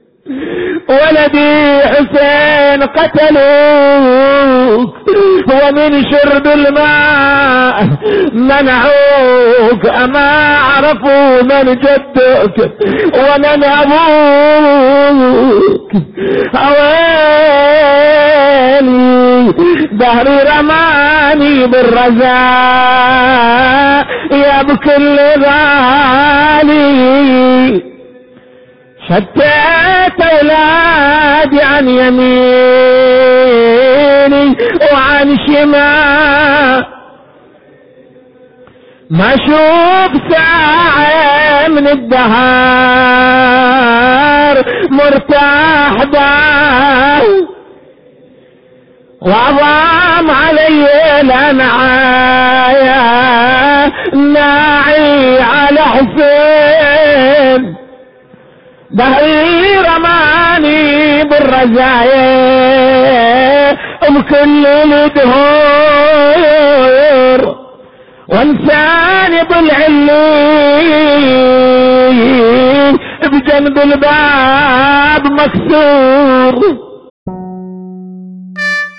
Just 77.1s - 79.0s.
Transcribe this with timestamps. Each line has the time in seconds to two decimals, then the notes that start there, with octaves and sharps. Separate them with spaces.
77.27 F#3
78.57 D5